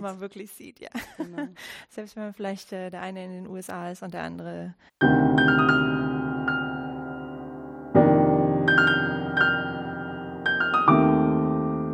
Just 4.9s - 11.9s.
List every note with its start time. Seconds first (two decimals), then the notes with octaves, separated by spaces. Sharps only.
5.01 D2 C3 D#3 G6
5.38 G6
5.48 F6
5.59 D#6
5.69 F6
6.48 F6
7.95 F2 C3 D#3 A#3 D4
8.68 G6
8.78 F6
8.87 G6
9.37 G6
9.41 F6
10.46 G6
10.60 F6
10.74 D#6
10.87 D#2 D#3 A3 C4 D6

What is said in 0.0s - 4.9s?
Auch mal wirklich sieht, ja. Genau. Selbst wenn man vielleicht äh, der eine in den USA ist und der andere